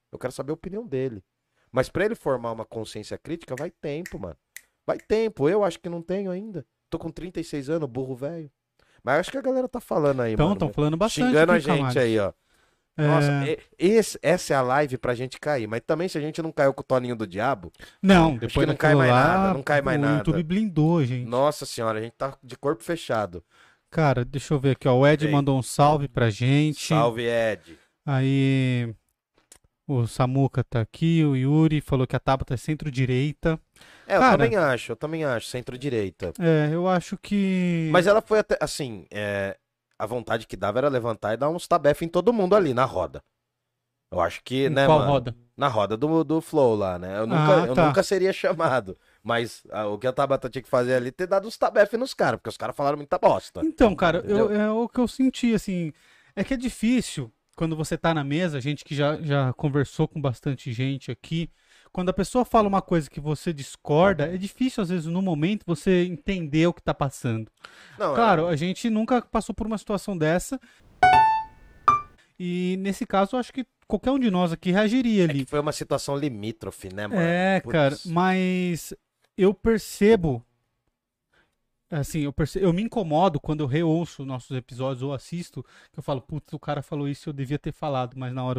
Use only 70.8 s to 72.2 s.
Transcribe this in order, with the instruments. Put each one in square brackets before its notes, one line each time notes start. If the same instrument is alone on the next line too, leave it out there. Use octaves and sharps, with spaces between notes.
[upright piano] F#5
A5
D6